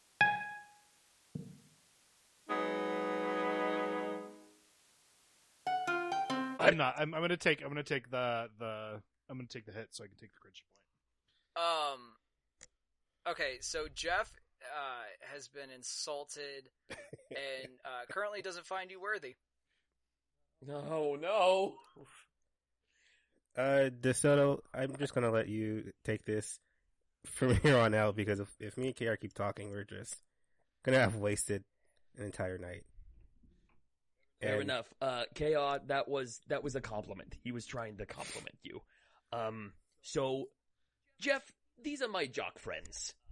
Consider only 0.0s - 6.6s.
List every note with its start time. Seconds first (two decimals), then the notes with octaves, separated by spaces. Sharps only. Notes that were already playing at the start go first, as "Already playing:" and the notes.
0.21 G#5
2.49 F#3 G#3 B3 D#4
5.67 F#5
5.87 F4
6.12 G5
6.30 C4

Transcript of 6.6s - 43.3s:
I'm not I'm, I'm gonna take I'm gonna take the the I'm gonna take the hit so I can take the crunchy point. Um. Okay, so Jeff uh, has been insulted and uh, currently doesn't find you worthy. No, no. Uh, DeSoto, I'm just gonna let you take this from here on out because if, if me and KR keep talking, we're just gonna have wasted an entire night. Fair And- enough. Uh, KR, that was that was a compliment. He was trying to compliment you. Um, so Jeff, these are my jock friends.